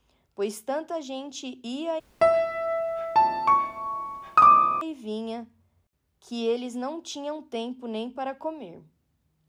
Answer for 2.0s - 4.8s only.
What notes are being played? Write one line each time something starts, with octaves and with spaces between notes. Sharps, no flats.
E5
A5
C#6
D#6
D6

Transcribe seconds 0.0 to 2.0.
pois tanta gente ia